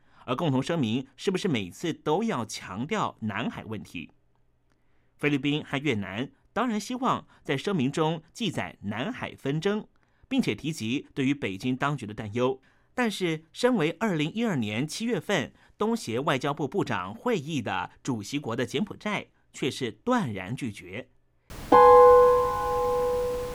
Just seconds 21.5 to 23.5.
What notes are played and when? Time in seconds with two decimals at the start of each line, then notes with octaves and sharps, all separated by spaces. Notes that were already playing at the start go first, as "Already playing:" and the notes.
21.72 B4 G#5 A5 C6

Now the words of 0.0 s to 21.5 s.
而共同声明是不是每次都要强调南海问题。菲律宾和越南当然希望在声明中记载南海纷争，并且提及对于北京当局的担忧。但是，身为二零一二年七月份东协外交部部长会议的主席国的柬埔寨却是断然拒绝。